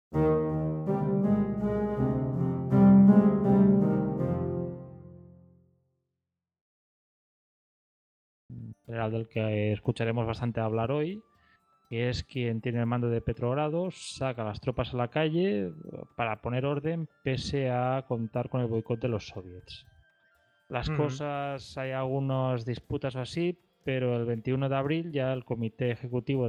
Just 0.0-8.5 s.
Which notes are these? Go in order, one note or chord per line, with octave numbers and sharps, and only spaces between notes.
D#2 D#3
D#2
D2 C3 G3
C2 A#2 G#3
C2 A#2 G#3
D2 C3
F2 C3
F2 C3 G3
D2 C3 G#3
D2 C3 G3
C2 C3 D#3
F2 C3 F3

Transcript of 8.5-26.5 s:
general del que escucharemos bastante hablar hoy, que es quien tiene el mando de Petrogrado, saca las tropas a la calle para poner orden pese a contar con el boicot de los soviets. Las cosas, hay algunas disputas así, pero el 21 de abril ya el Comité Ejecutivo